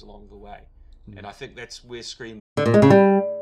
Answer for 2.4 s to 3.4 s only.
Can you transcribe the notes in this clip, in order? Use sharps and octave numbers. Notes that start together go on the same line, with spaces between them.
D3
A#2
G#3
C#3
G3